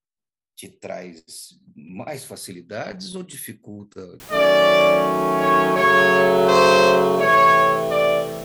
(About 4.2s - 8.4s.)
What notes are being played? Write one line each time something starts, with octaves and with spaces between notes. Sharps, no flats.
D#3 F#3 A3 C#4 D5
C#5
C#3 F#3 A3 C#5
C5
C3 E3 A3 C#5
D5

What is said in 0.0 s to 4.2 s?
te traz mais facilidades ou dificulta